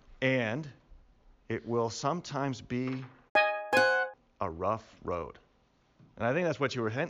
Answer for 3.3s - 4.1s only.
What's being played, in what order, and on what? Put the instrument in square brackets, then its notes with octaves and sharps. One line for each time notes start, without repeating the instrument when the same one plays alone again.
[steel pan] D#5 G#5
[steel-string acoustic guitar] C5 F#5 [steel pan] G#5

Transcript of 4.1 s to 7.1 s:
a rough road. And I think that's what you were